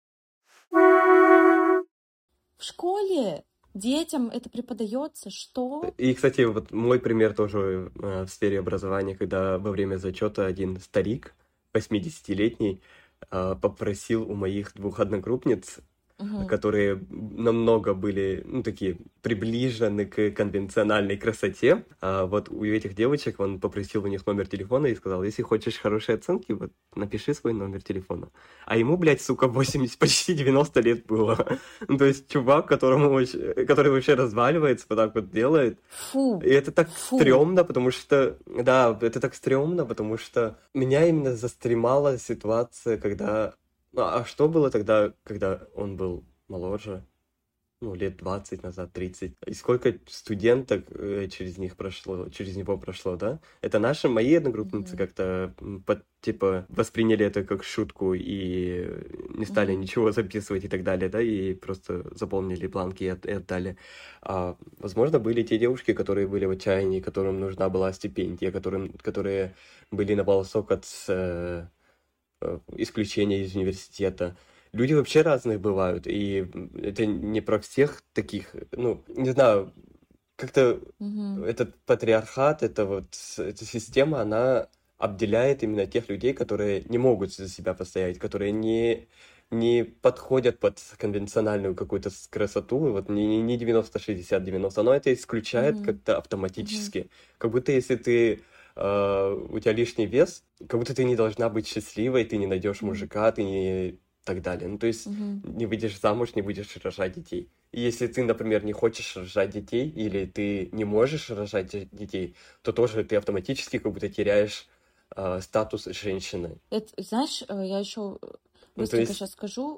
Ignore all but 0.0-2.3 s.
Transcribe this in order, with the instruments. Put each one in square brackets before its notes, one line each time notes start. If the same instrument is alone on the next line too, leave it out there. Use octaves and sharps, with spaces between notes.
[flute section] E4 F#4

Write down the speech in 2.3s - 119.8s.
В школе детям это преподается. Что? И, кстати, вот мой пример тоже э, в сфере образования, когда во время зачета один старик, 80-летний, э, попросил у моих двух одногруппниц, Мгм. которые намного были, ну, такие, приближены к конвенциональной красоте. А вот у этих девочек он попросил у них номер телефона и сказал, если хочешь хорошие оценки, вот напиши свой номер телефона. А ему, блядь, сука, 80, почти 90 лет было. Ну, то есть чувак, которому, очень- который вообще разваливается, вот так вот делает, Фу. и это так Фу. стрёмно, потому что... Да, это так стрёмно, потому что меня именно застремала ситуация, когда... Ну, а что было тогда, когда он был моложе? Ну, лет 20 назад, 30. И сколько студенток э, через них прошло, через него прошло, да? Это наши, мои одногруппницы Мгм. как-то, под- типа, восприняли это как шутку и не стали Мгм. ничего записывать и так далее, да, и просто заполнили бланки и, от- и отдали. А, возможно, были те девушки, которые были в отчаянии, которым нужна была стипендия, которым, которые были на волосок от э, исключения из университета. Люди вообще разные бывают, и это не про всех таких, ну, не знаю, как-то Мгм. этот патриархат, это вот эта система, она обделяет именно тех людей, которые не могут за себя постоять, которые не, не подходят под конвенциональную какую-то красоту, вот не, не- не 90-60-90, оно это исключает Мгм. как-то автоматически. Как будто если ты э, у тебя лишний вес, как будто ты не должна быть счастливой, ты не найдешь мужика, ты не так далее. Ну, то есть Мгм. не выйдешь замуж, не будешь рожать детей. И если ты, например, не хочешь рожать детей, или ты не можешь рожать де- детей, то тоже ты автоматически как будто теряешь э, статус женщины. Это, знаешь, э, я еще Ну, быстренько есть- сейчас скажу.